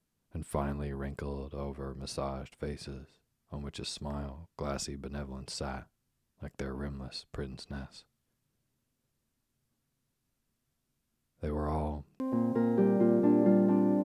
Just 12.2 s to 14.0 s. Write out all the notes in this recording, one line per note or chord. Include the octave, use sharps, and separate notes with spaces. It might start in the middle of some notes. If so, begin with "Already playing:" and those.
Already playing: C4 C5
A#2
A#2 A#4
G3 G4
A#2 F4
A#2 D4
G3 F4
C4 D4